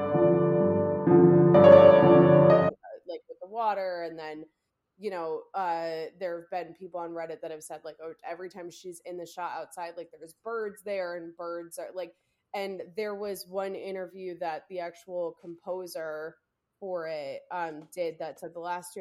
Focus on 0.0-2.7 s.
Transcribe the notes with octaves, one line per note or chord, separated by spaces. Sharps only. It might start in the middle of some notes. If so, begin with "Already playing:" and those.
Already playing: G2 D3 D5
D3 F3
G2
D3 F3
G2 D5
C#5
D5
D3 F3
D#5